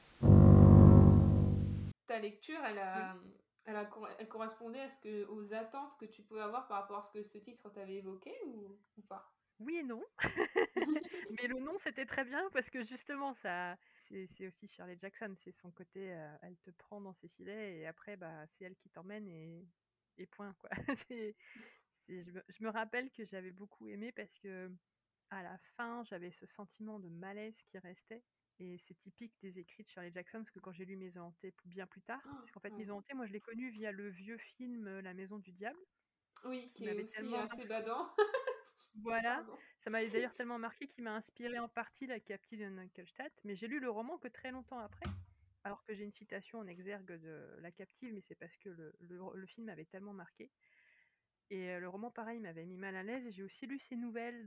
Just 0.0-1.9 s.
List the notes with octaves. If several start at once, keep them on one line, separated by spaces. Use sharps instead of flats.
G1 D#2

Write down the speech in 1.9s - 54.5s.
Ta lecture, elle, a, elle, a, elle correspondait à ce que, aux attentes que tu pouvais avoir par rapport à ce que ce titre t'avait évoqué ou, ou pas? Oui et non. Mais le nom, c'était très bien parce que justement, ça, c'est aussi Shirley Jackson, c'est son côté, euh, elle te prend dans ses filets et après, bah, c'est elle qui t'emmène et, et point, quoi. Je, me, je me rappelle que j'avais beaucoup aimé parce que à la fin, j'avais ce sentiment de malaise qui restait. Et c'est typique des écrits de Shirley Jackson, parce que quand j'ai lu Maison hantée bien plus tard, parce qu'en fait. Maison hantée, moi je l'ai connu via le vieux film euh, La Maison du Diable. Oui, qui Il est aussi assez badant. Voilà, ça m'avait d'ailleurs tellement marqué qu'il m'a inspiré en partie la captive de Neukelstadt, mais j'ai lu le roman que très longtemps après, alors que j'ai une citation en exergue de la captive, mais c'est parce que le, le, le film m'avait tellement marqué. Et euh, le roman, pareil, m'avait mis mal à l'aise, j'ai aussi lu ses nouvelles